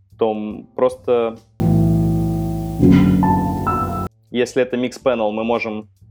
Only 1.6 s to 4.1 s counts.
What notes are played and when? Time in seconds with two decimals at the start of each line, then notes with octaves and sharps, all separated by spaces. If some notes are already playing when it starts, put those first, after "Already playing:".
Already playing: B1 A2 E3
2.79 F#1 F#2 D3
3.23 A5
3.67 E6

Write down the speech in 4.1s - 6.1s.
если это Panel, мы можем